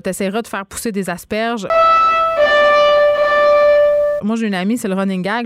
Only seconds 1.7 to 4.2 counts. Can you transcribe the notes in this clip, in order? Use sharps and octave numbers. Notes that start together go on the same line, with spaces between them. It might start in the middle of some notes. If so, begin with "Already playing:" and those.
Already playing: E5
D5
D5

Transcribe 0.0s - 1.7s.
Tu essaieras de faire pousser des asperges.